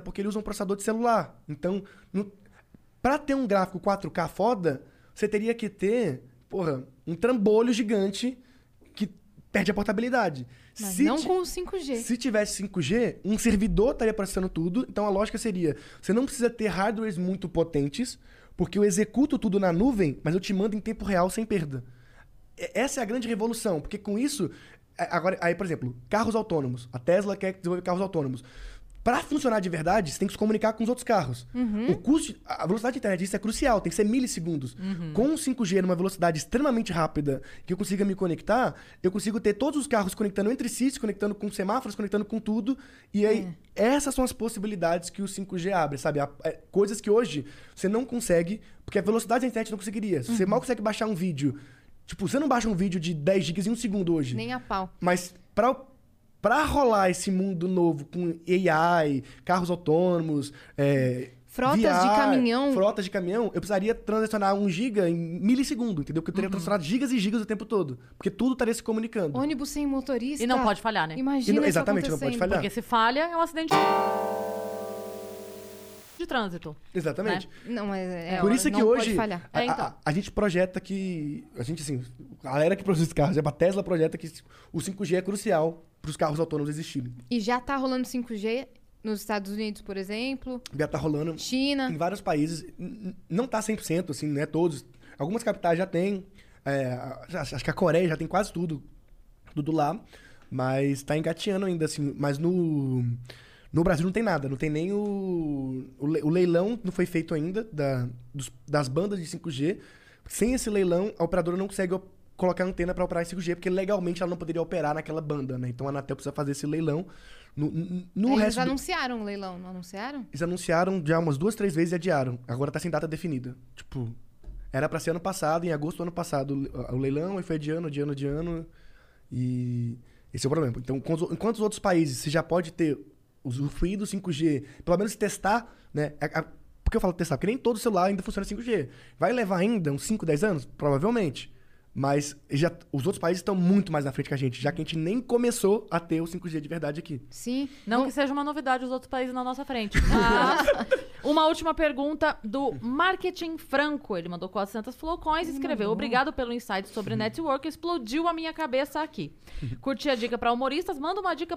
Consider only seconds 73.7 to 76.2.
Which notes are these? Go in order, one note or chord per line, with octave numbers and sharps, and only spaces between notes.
G#2 G3 A3 G4 A#5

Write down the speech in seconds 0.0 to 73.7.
porque ele usa um processador de celular. Então, no, pra ter um gráfico 4K foda, você teria que ter, porra, um trambolho gigante que perde a portabilidade. Mas Se não com o 5G. se tivesse 5G, um servidor estaria processando tudo. Então a lógica seria: você não precisa ter hardwares muito potentes, porque eu executo tudo na nuvem, mas eu te mando em tempo real sem perda. Essa é a grande revolução, porque com isso. a- Agora, aí, por exemplo, carros autônomos. A Tesla quer desenvolver carros autônomos. Para funcionar de verdade, você tem que se comunicar com os outros carros. O custo, a velocidade de internet disso é crucial, tem que ser milissegundos. Com o 5G numa velocidade extremamente rápida, que eu consiga me conectar, eu consigo ter todos os carros conectando entre si, se conectando com semáforos, conectando com tudo. E aí, essas são as possibilidades que o 5G abre, sabe? É, coisas que hoje você não consegue, porque a velocidade da internet não conseguiria. Você mal consegue baixar um vídeo. Tipo, você não baixa um vídeo de 10 GB em um segundo hoje. Nem a pau. Mas pra, pra rolar esse mundo novo com AI, carros autônomos, é, Frotas de caminhão. Frotas de caminhão, eu precisaria transacionar um giga em milissegundo, entendeu? Porque eu Uhum. teria transacionado gigas e gigas o tempo todo. Porque tudo estaria se comunicando. Ônibus sem motorista. E não pode falhar, né? Imagina não- isso exatamente, não pode falhar. Porque se falha, é um acidente